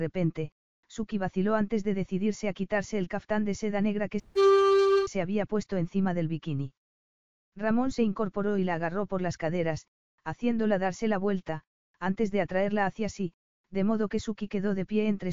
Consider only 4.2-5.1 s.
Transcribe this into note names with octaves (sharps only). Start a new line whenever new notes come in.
G4